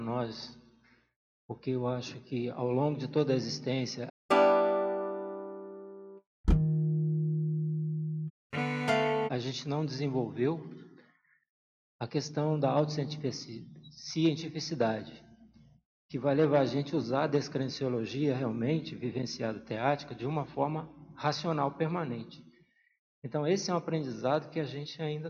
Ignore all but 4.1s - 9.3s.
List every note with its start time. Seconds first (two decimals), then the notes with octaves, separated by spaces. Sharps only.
4.30 G3 B3 D4 E4 G4
6.48 D#3 F4
8.52 D3 B3
8.88 A3 F5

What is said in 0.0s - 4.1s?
nós, porque eu acho que ao longo de toda a existência